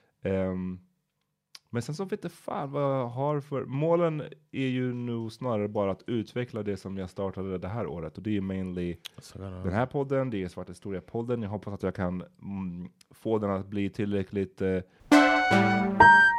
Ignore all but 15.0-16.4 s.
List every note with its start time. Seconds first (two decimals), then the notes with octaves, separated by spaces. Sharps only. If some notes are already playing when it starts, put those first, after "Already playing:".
15.12 D4 C5 E5 F#5
15.51 A2 G3
16.00 A#5 G6